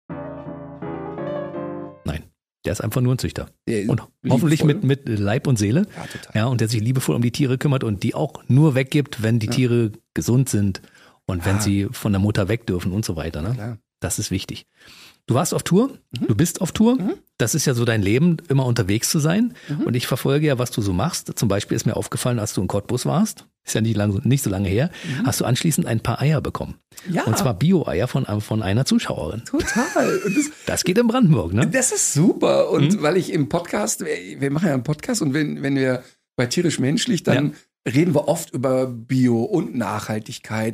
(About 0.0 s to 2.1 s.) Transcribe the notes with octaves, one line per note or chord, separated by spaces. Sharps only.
E2 C#3 E3 D5
D#5
D5
E2 C#3 E3
E2 C#3 E3 G#4
G4
G#4
G2 D3 F3 C#5
D5
C#5
D5
G2 D3 F3 C5